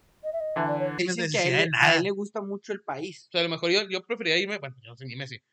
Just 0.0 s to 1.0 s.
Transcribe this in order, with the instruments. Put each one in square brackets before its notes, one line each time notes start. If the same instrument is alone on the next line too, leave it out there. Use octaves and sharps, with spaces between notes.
[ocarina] D#5
E5
D#5
[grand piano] D3 E3 [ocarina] E5
[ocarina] D5
C#5